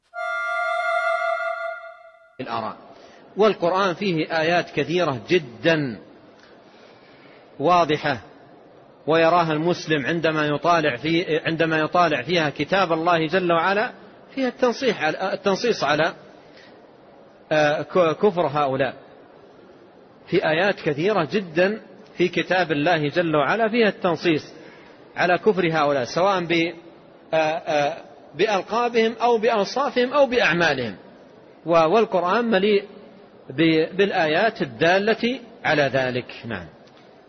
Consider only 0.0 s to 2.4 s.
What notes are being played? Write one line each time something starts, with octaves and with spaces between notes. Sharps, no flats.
E5 F5 D6 F6